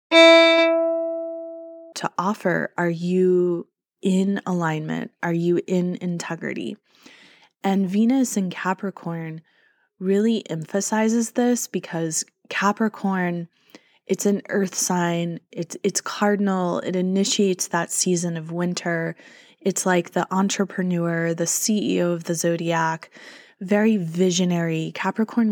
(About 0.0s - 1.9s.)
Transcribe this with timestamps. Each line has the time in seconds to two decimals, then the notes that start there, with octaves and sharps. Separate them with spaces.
0.12 E4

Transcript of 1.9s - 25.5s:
to offer? Are you in alignment? Are you in integrity? And venus in capricorn really emphasizes this because capricorn it's an earth sign it's it's cardinal it initiates that season of winter it's like the entrepreneur, the CEO of the zodiac, very visionary. Capricorn